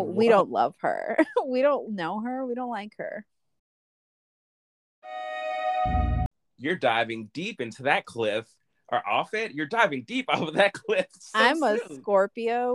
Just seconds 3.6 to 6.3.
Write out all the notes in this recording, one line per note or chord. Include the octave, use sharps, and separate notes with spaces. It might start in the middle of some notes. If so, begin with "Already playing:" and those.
D#5 F#5
A#1 E2